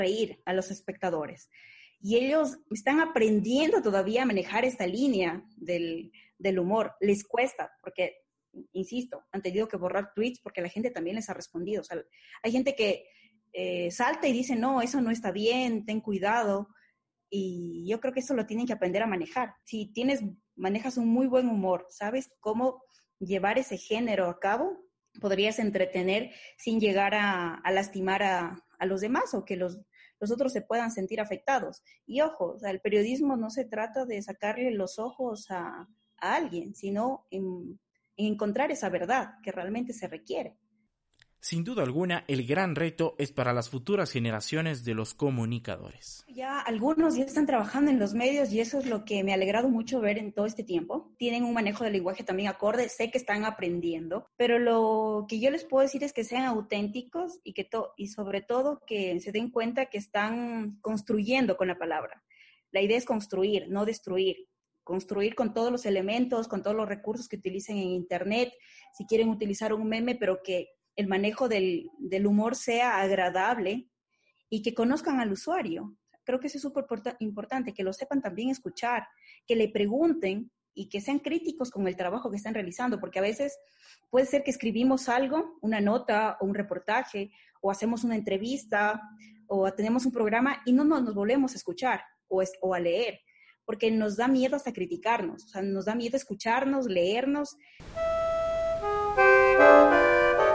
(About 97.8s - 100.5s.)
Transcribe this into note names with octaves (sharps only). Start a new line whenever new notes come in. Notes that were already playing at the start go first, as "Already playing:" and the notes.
E5
G#4
G4 C5 G5
D4 G#4 C5 E5
F4 B4 D5 G5
G4 A4 C#5 D#5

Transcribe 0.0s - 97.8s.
reír a los espectadores y ellos están aprendiendo todavía a manejar esta línea del, humor. Les cuesta, porque, insisto, han tenido que borrar tweets porque la gente también les ha respondido. O sea, hay gente que eh, salta y dice, no, eso no está bien, ten cuidado. Y yo creo que eso lo tienen que aprender a manejar. Si tienes, manejas un muy buen humor, sabes cómo llevar ese género a cabo, podrías entretener sin llegar a, lastimar a, a, los demás o que los, otros se puedan sentir afectados. Y ojo, el periodismo no se trata de sacarle los ojos a, alguien, sino en encontrar esa verdad que realmente se requiere. Sin duda alguna, el gran reto es para las futuras generaciones de los comunicadores. Ya algunos ya están trabajando en los medios y eso es lo que me ha alegrado mucho ver en todo este tiempo. Tienen un manejo del lenguaje también acorde, sé que están aprendiendo, pero lo que yo les puedo decir es que sean auténticos y que y sobre todo que se den cuenta que están construyendo con la palabra. La idea es construir, no destruir construir con todos los elementos, con todos los recursos que utilicen en Internet, si quieren utilizar un meme, pero que el manejo del, humor sea agradable y que conozcan al usuario. Creo que eso es súper importante, que lo sepan también escuchar, que le pregunten y que sean críticos con el trabajo que están realizando, porque a veces puede ser que escribimos algo, una nota o un reportaje, o hacemos una entrevista, o tenemos un programa y no nos, volvemos a escuchar o, o a leer, porque nos da miedo hasta criticarnos, o sea, nos da miedo escucharnos, leernos